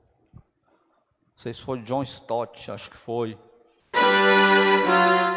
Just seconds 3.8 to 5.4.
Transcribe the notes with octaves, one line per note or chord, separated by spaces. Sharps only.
G3 D4 B4 B5
F#3 F4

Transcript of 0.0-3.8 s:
Não sei se foi John Stott, acho que foi.